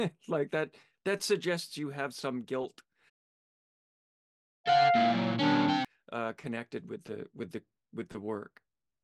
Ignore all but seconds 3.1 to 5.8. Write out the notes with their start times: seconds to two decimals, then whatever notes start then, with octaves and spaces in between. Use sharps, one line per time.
4.67 A4 F5 F#5
4.95 A#2 E4
5.13 F#3
5.39 B2 D#3 G3 C#4 D4
5.68 C3 G5